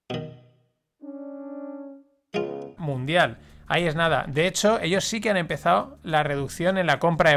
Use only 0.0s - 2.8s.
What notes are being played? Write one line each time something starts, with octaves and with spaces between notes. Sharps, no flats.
B2 D#3
C#4 D4
C#2 C#3 G#3 B3 F4